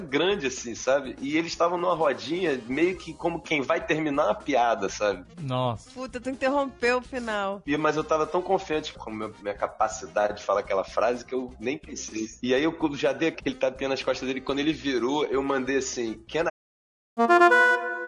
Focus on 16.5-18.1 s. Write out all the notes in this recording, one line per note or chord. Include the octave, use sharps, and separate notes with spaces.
A#3
F4
F4
B4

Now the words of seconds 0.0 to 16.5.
grandes assim, sabe? E eles estavam numa rodinha, meio que como quem vai terminar uma piada, sabe? Nossa. Puta, tu interrompeu o final. E, mas eu tava tão confiante com a minha, minha capacidade de falar aquela frase que eu nem pensei. E aí eu já dei aquele tapinha nas costas dele. Quando ele virou, eu mandei assim: Can